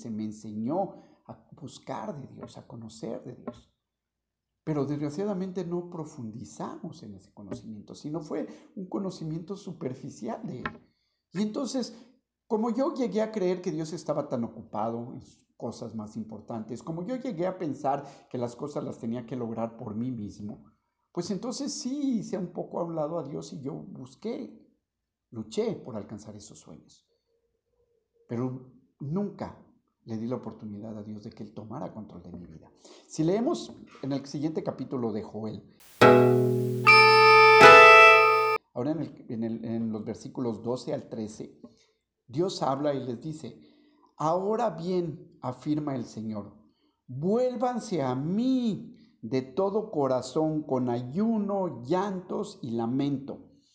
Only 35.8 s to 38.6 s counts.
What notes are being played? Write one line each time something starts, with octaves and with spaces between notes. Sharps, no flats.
B2 G#3 E5
A4 D#6 D7
G#4 B4 E5 A5